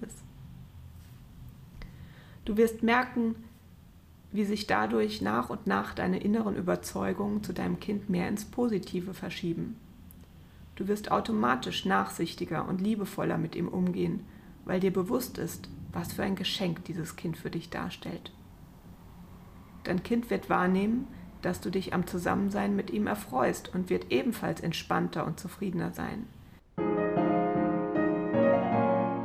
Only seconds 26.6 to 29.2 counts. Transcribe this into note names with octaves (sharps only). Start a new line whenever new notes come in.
F3 G#3 D#4 G#4
D#5
F3 G#3 D#4 F5
F3 G#3 D#4
F3 G#3 D#4 D#5
A#2 F#3 A#3 C#4 C#5
D#5
F5
F#5
A#2 F#3 A#3 C#4 G#5